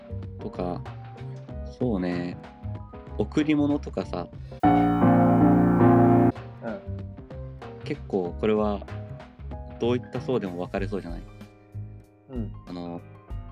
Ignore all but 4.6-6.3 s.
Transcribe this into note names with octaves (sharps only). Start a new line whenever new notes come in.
A#1 F#5
A#2 F3 C4
A#1
A#2 F3 C4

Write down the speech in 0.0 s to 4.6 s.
とか、そうね、贈り物とかさ、